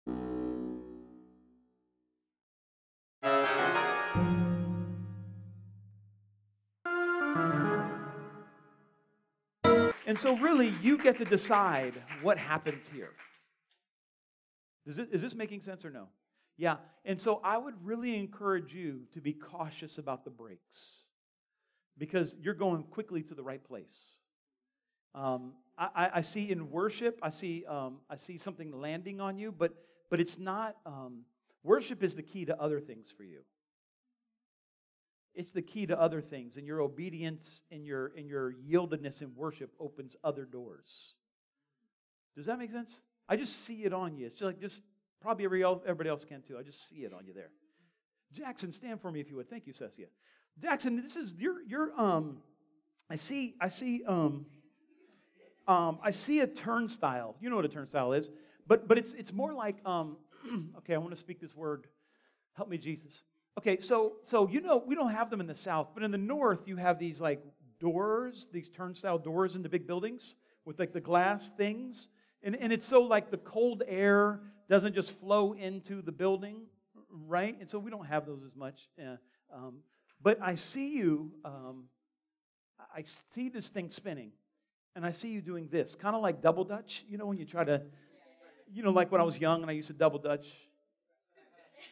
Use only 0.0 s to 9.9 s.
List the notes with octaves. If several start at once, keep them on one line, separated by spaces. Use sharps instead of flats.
B1
C#3 E5
G#2 C#4 D#4 G4
B2 D3 F3 F#4 G#4 F#5
G#4 A#4 D5
G#2 F3 F#3
F4
D4
E3
D3
G#3
A#3 E4 A#4